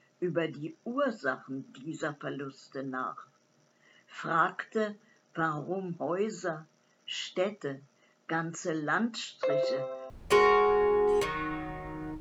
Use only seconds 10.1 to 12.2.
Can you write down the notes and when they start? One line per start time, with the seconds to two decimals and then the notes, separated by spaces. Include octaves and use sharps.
10.30 G#3 C#4 F#4 A#4
11.21 D#3 F#3 D#4